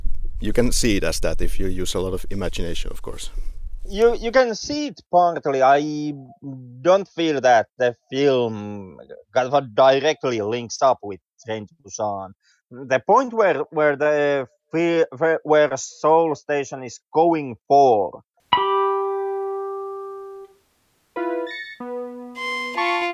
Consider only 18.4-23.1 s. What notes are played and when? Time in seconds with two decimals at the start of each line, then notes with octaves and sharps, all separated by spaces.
18.53 G4 B5
21.16 E4 F4 B4
21.47 A6 A#6 C#7
21.80 B3
22.37 C6
22.77 F4 A5 B5 C#6